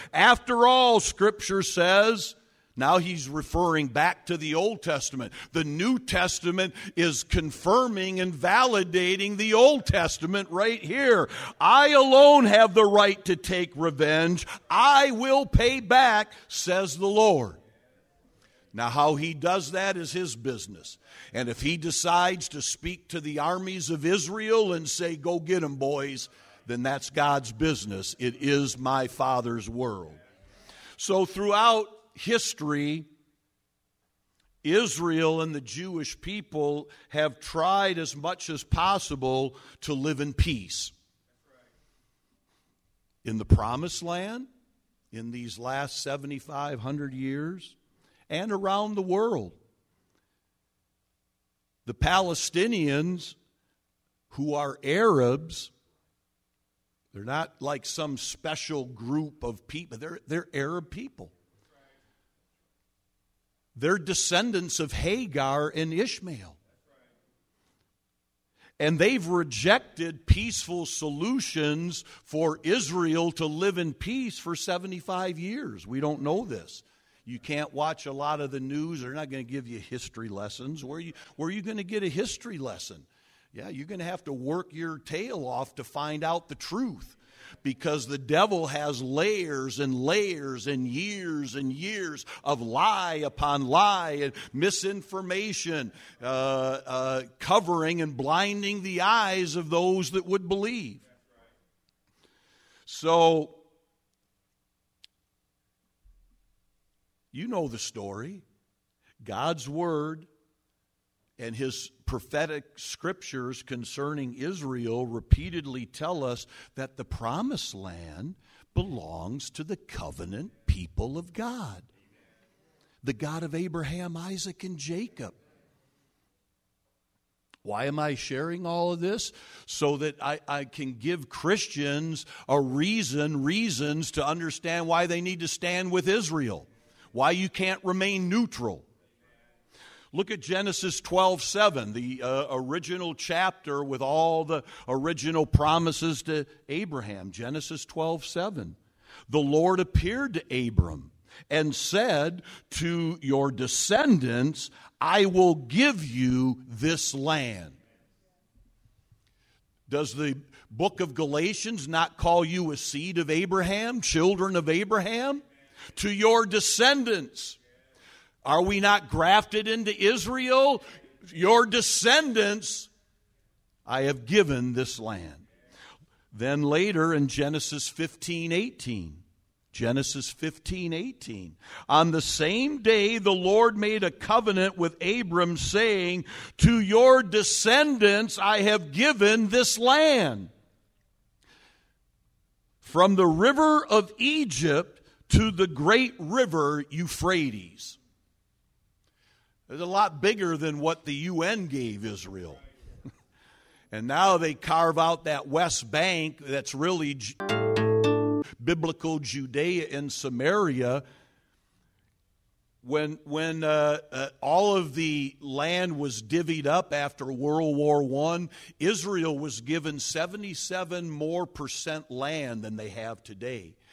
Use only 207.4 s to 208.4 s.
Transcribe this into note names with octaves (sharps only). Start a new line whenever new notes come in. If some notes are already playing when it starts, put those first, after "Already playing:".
Already playing: G3 F4 G4
A2 F5
A2
D4